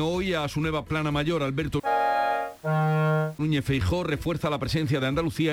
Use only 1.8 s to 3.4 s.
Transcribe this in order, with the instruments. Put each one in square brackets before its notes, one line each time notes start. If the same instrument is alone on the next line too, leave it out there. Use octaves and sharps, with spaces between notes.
[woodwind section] A#2 C#4 A#4 D#5 F5 G#5
D#3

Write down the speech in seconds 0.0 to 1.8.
hoy a su nueva plana mayor. Alberto